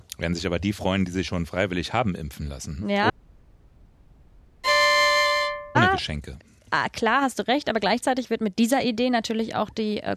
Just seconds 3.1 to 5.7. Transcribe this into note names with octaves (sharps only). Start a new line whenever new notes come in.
D5 C6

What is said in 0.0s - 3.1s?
Werden sich aber die freuen, die sich schon freiwillig haben impfen lassen, ja.